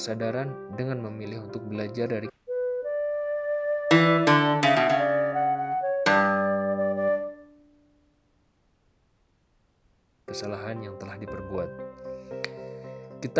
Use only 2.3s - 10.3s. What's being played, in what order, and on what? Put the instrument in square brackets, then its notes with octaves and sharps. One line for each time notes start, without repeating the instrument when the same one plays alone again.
[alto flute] B4
D5
[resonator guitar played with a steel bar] E3
D3
[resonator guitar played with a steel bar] C#3 [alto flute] E5
[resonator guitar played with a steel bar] B2
C#3
[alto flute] D5
F#5
F#5
C#5
[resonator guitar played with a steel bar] G2 [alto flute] D5
[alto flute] D5
D5